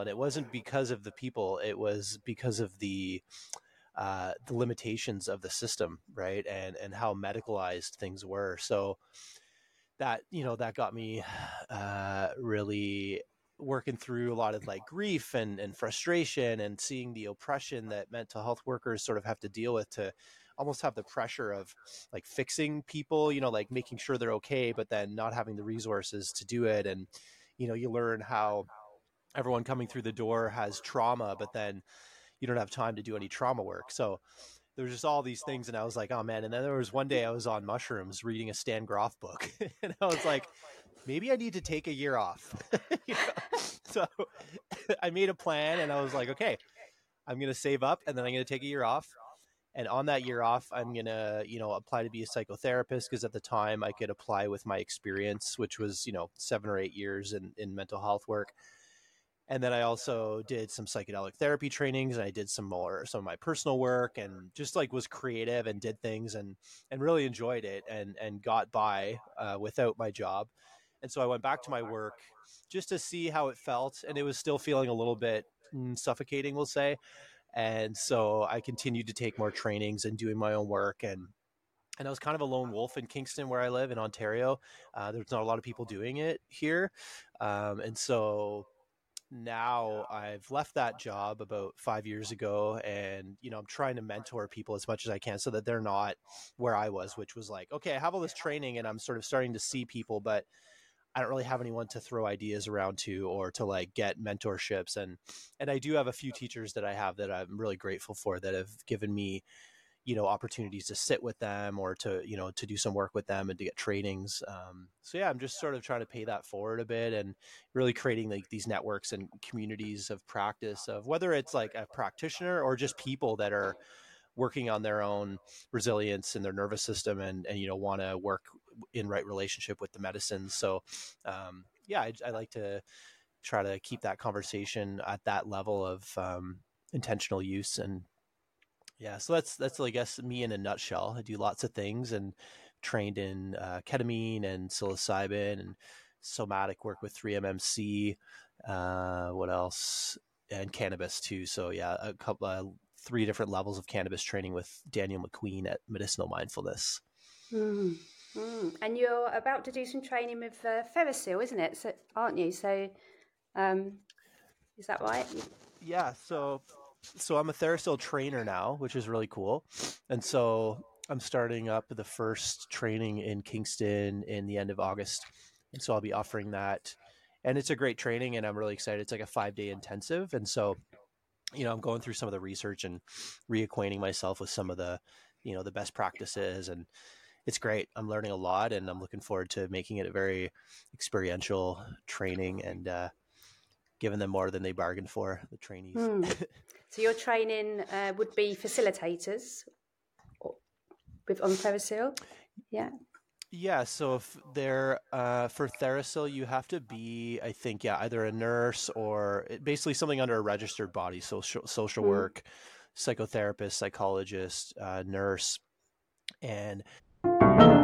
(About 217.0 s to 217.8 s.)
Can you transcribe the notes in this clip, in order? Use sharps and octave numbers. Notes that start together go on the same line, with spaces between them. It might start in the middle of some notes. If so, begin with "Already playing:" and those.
F4
C2 F#3 C#6
F1 E2 A#3 D#5 E6 G7
D4